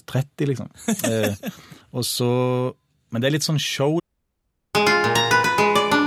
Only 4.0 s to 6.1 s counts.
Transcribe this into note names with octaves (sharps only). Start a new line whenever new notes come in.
G#3
F4
A#2
A#5
B4
B4
G#3
D5
D4